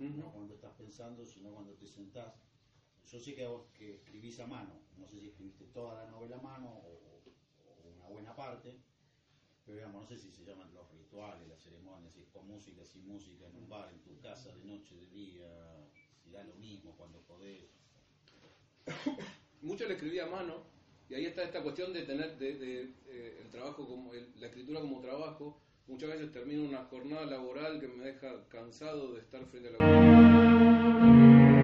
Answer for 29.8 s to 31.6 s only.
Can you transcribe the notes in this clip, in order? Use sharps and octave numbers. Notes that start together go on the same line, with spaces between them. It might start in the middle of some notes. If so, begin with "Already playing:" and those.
Already playing: F#2 D#3 A#3
E2 C#3 E3 A#3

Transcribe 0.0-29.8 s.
No cuando estás pensando, sino cuando te sentás. Yo sé que, vos- que escribís a mano. No sé si escribiste toda la novela a mano o, una buena parte. Pero digamos, no sé si se llaman los rituales, las ceremonias, si es con música, sin música, en un bar, en tu casa, de noche, de día, si da lo mismo cuando podés. Mucho le escribía a mano, y ahí está esta cuestión de tener de, eh, el trabajo como la escritura como trabajo. Muchas veces termino una jornada laboral que me deja cansado de estar frente a la